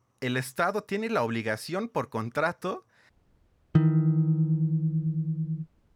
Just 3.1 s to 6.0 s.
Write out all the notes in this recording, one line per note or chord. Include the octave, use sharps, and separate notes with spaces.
D#3 E3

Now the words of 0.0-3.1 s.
el Estado tiene la obligación por contrato